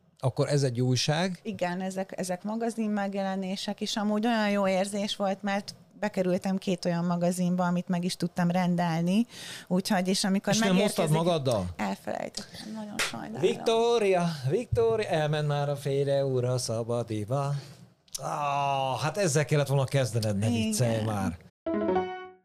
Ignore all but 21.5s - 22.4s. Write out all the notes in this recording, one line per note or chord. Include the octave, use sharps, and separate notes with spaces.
E4
G#3
E4
F#3
F#4